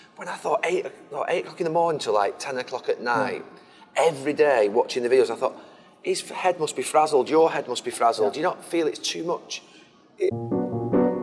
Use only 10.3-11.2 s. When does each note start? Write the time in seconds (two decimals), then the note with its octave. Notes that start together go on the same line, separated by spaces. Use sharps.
10.31 A#2
10.51 F#3 B3 D4 F#4
10.72 A#2
10.92 F#3 B3 D4 F#4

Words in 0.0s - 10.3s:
When I thought eight, no, eight o'clock in the morning till like ten o'clock at night, every day watching the videos, I thought his head must be frazzled. Your head must be frazzled. Do you not feel it's too much?